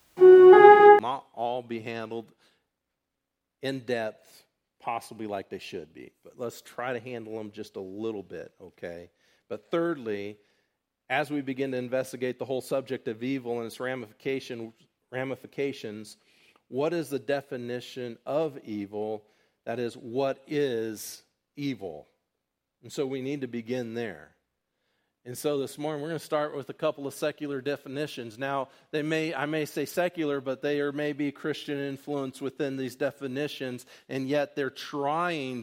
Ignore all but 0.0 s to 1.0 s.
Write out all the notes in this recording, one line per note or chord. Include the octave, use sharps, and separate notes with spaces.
F#4
G#4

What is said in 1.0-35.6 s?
not all be handled in depth, possibly like they should be. But let's try to handle them just a little bit, okay? But thirdly, as we begin to investigate the whole subject of evil and its ramifications, ramifications, what is the definition of evil? That is, what is evil? And so we need to begin there. And so this morning we're going to start with a couple of secular definitions. Now, they may I may say secular, but they are maybe Christian influence within these definitions, and yet they're trying